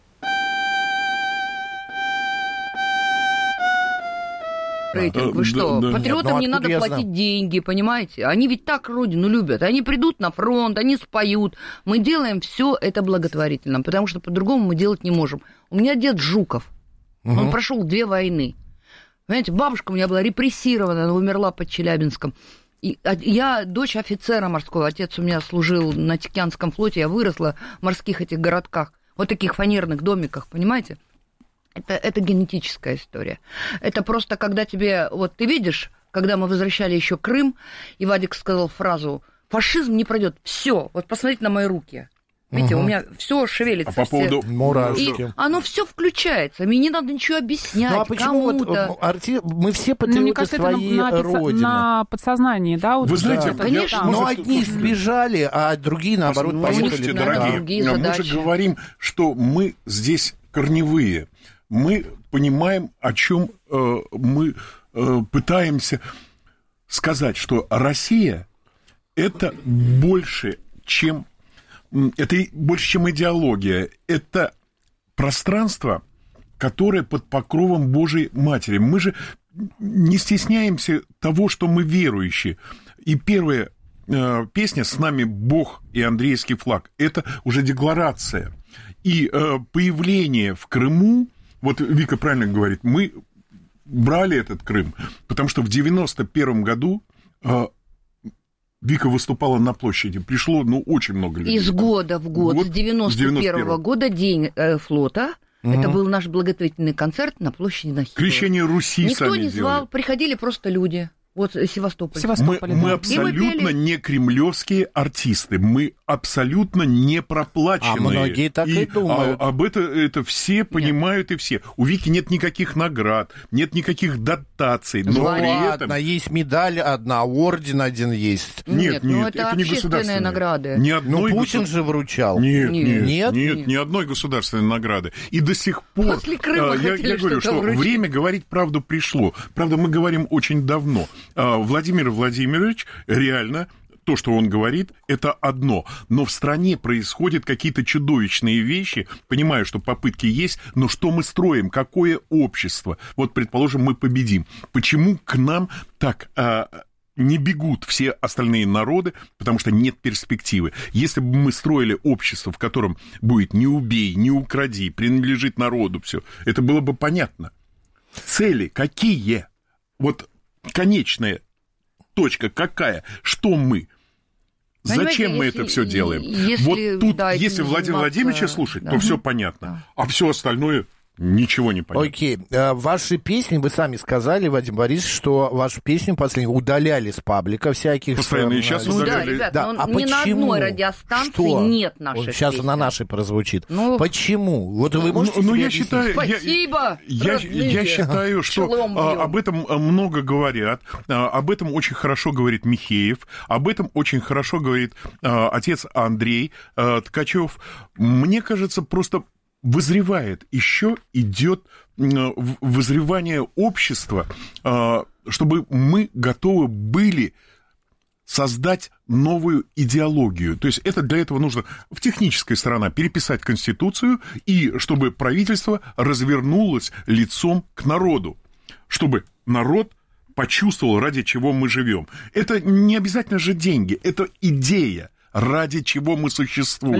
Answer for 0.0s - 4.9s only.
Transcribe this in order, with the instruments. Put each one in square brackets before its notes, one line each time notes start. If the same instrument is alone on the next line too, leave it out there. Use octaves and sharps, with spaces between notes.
[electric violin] G5
G5
G5
F#5
F5
E5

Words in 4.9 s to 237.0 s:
рейтинг, вы Да, что? Патриотам не надо я платить деньги, понимаете? Они ведь так родину любят. Они придут на фронт, они споют. Мы делаем все это благотворительно, потому что по-другому мы делать не можем. У меня дед Жуков. Он прошел две войны. Понимаете, бабушка у меня была репрессирована, она умерла под Челябинском. И а- я дочь офицера морского, отец у меня служил на Тикянском флоте, я выросла в морских этих городках, вот таких фанерных домиках, понимаете? Это, это генетическая история. Это просто когда тебе, вот ты видишь, когда мы возвращали еще Крым, и Вадик сказал фразу, фашизм не пройдет, все, вот посмотрите на мои руки. Видите, у меня все шевелится. А по все. поводу Мурашки. И оно все включается. Мне не надо ничего объяснять Ну а почему вот кому-то. э, арти... мы все Ну, патриоты мне кажется, это своей на, родины? на подсознании, да? вот Вы знаете, это- конечно. да. Но Может, одни слушайте, сбежали, а другие, наоборот, Ну, поехали Слушайте, да, дорогие, другие мы же говорим, что мы здесь корневые. Мы понимаем, о чем э, мы э, пытаемся сказать, что Россия это больше, чем это больше, чем идеология. Это пространство, которое под покровом Божьей Матери. Мы же не стесняемся того, что мы верующие. И первая э, песня «С нами Бог и Андреевский флаг»– это уже декларация. И э, появление в Крыму, вот Вика правильно говорит, мы брали этот Крым, потому что в 91 году э, Вика выступала на площади, пришло, ну, очень много людей. Из года в год, Вот с 91 91-го. года, День э, флота. Это был наш благотворительный концерт на площади Нахимова. Крещение Руси Никто сами не звал, делали. приходили просто люди. Вот э, Севастополь. Севастополь. Мы, да. мы И абсолютно пели. не кремлевские артисты, мы абсолютно не проплаченные. А многие так и думают. а- об это, это все понимают и все. У Вики нет никаких наград, нет никаких дотаций, но Ну при ладно, этом... есть медаль одна, орден один есть. Нет, Нет, ну нет, это это не государственные. награды. Ни Ну, одной Путин госу- же вручал. Нет, Нет. нет, Нет? нет, Нет. ни одной государственной награды. И до сих пор... После Крыма а, я, я говорю, что вручить. время говорить правду пришло. Правда, мы говорим очень давно. А, Владимир Владимирович реально то, что он говорит, это одно. Но в стране происходят какие-то чудовищные вещи. Понимаю, что попытки есть, но что мы строим? Какое общество? Вот, предположим, мы победим. Почему к нам так а, не бегут все остальные народы, потому что нет перспективы. Если бы мы строили общество, в котором будет не убей, не укради, принадлежит народу все, это было бы понятно. Цели какие? Вот конечная точка какая? Что мы? Понимаете, Зачем мы если- это все делаем? если, вот тут, да, если Владимира Владимировича слушать, да. то все понятно. А все остальное ничего не понятно. Окей, а, ваши песни, вы сами сказали, Вадим Борисович, что вашу песню последнюю удаляли с паблика всяких. Постоянно, и э, сейчас Ну да, удаляли. ребят, Да, но а ни на почему? одной радиостанции Что? нет наших Вот Сейчас песен. на нашей прозвучит. Ну, Почему? Вот вы Ну, можете ну, себе я считаю, я- Спасибо, Я, родные. я считаю, что а, об этом а, много говорят, а, об этом очень хорошо говорит Михеев, об этом очень хорошо говорит а, отец Андрей а, Ткачев. Мне кажется, просто вызревает, еще идет вызревание общества, а, чтобы мы готовы были создать новую идеологию. То есть это для этого нужно в технической сторона переписать Конституцию и чтобы правительство развернулось лицом к народу, чтобы народ почувствовал, ради чего мы живем. Это не обязательно же деньги, это идея ради чего мы существуем.